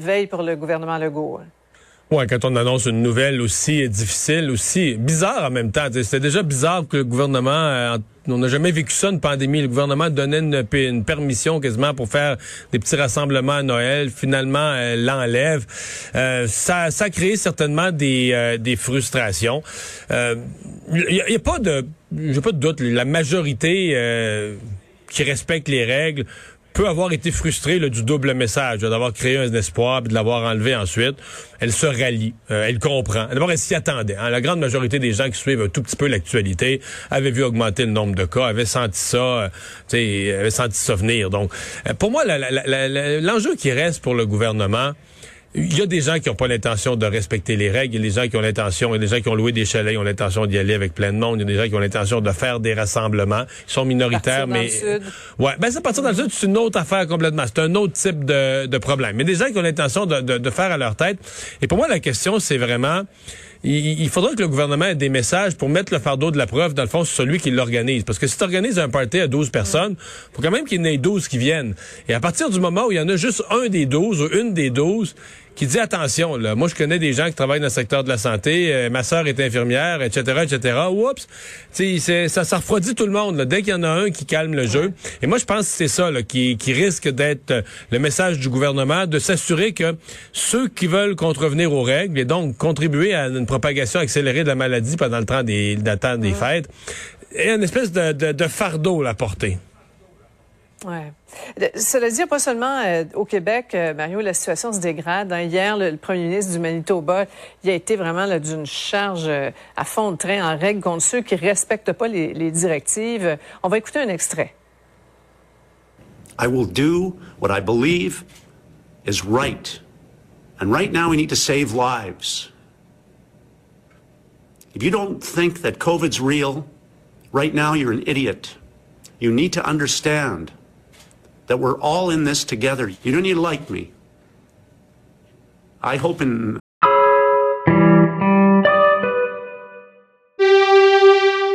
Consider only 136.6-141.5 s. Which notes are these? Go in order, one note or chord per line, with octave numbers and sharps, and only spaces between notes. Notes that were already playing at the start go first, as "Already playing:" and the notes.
G#4 C#5 B5 D#6 E6
E3 G3
G3
D5 D6 D#6
B4
G4